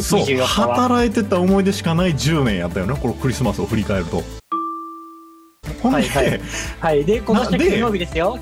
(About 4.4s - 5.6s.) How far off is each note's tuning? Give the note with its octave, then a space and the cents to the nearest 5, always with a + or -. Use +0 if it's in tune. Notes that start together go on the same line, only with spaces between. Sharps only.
E4 -5 D6 +0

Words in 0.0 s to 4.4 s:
そう24日は。働いてた思い出しかない10年やったよな、このクリスマスを振り返ると。